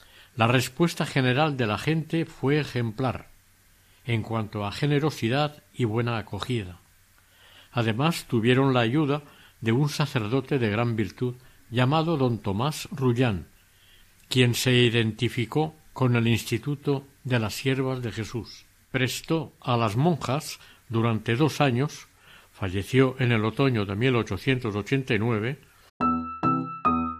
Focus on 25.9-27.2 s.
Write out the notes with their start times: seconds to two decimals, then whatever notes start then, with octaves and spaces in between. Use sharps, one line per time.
26.00 E2 E6
26.43 C3 E3 E6
26.85 E2 D#6